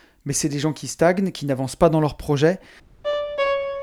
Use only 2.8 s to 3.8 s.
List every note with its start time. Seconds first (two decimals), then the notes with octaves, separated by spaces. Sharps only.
3.05 D5
3.39 C#5